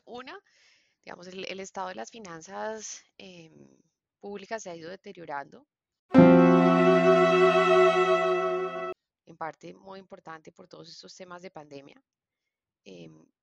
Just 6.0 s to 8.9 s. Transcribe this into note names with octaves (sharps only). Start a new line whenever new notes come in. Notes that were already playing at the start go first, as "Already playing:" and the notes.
F3 C4 F#4 E5